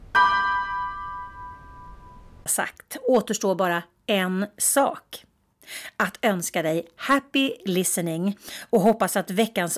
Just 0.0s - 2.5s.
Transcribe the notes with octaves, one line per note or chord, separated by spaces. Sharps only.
B5 D6 G6